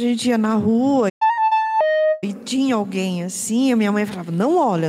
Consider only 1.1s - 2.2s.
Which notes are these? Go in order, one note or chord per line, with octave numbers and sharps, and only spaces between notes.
A5
A#5
A5
A5
D#5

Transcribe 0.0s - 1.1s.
gente ia na rua